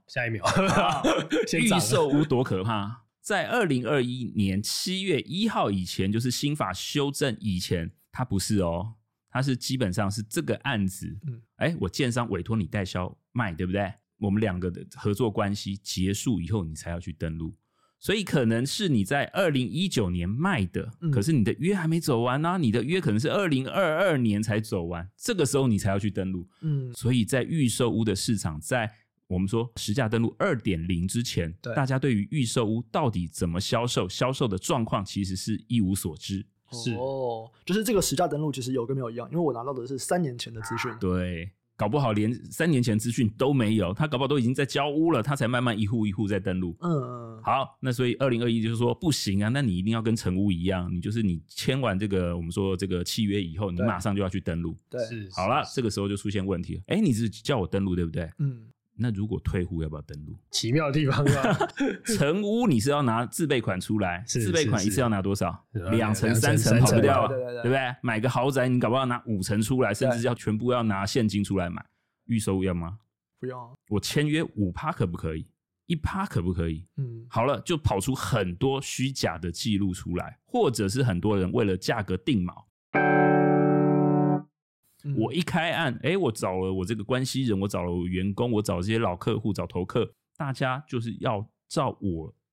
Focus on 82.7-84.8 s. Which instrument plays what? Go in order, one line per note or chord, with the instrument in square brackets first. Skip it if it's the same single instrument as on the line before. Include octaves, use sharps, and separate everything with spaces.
[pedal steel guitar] D3 F#3 G5